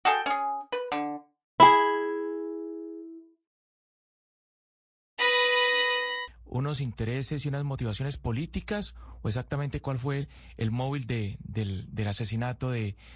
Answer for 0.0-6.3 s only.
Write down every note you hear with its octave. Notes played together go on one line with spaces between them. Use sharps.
F#4 G#4 A4 G5
C#4 G#4
B4
D3
E4 G#4
B4 B5 D#6 A#6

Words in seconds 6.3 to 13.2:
unos intereses y unas motivaciones políticas o exactamente cuál fue el móvil de, del, del, asesinato de,